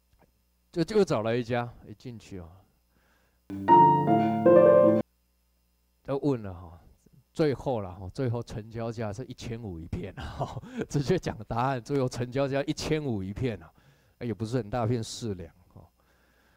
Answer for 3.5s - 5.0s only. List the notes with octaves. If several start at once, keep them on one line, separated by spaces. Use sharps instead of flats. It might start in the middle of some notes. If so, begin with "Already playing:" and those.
Already playing: G2
D3 F3 A#5
A2 F5
F3 C5
D5
C5
A2